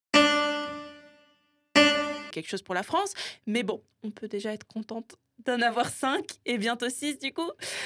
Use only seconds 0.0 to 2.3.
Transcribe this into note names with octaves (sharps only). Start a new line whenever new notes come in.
D4
D4